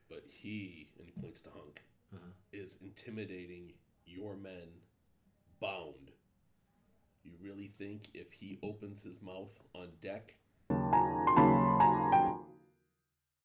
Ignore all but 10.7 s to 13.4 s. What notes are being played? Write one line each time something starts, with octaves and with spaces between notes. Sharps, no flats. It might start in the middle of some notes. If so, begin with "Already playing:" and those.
Already playing: D#2 C#3 F#3 A#3 A5
G#5 A#5
C6
D#2 C#3 F#3 A#3 A5 B5
G#5 A#5
G5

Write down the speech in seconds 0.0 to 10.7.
But he, and he points to Hunk, uh-huh. is intimidating your men bound. You really think if he opens his mouth on deck,